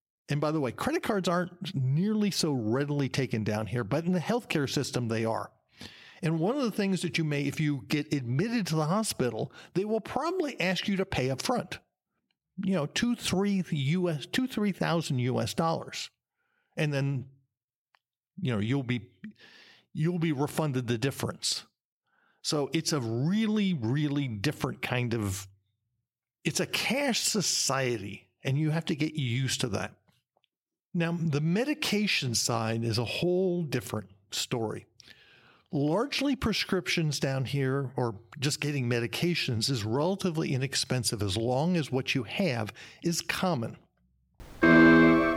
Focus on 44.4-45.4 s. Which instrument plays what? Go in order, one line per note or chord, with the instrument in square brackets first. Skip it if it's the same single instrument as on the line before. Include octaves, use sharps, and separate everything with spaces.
[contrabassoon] E2 [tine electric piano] E4 [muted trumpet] C5 [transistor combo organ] D5 E5 C#6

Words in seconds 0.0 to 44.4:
And by the way, credit cards aren't nearly so readily taken down here, but in the healthcare system, they are. And one of the things that you may, if you get admitted to the hospital, they will probably ask you to pay up front you know, two, three US, two, three thousand US dollars. And then, you know, you'll be, you'll be refunded the difference. So it's a really, really different kind of, it's a cash society and you have to get used to that. Now, the medication side is a whole different story largely prescriptions down here or just getting medications is relatively inexpensive as long as what you have is common.